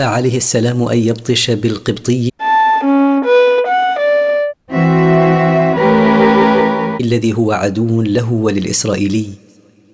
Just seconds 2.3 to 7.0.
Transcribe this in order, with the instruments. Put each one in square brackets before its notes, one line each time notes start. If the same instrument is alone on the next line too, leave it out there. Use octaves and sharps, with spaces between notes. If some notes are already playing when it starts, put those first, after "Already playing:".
[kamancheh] A5
C#4
B4
F#5
D5
[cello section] E3 C4 F#4 E5
E3 A3 C#4 G4 A#4 B4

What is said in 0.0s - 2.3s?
عليه السلام أن يبطش بالقبطي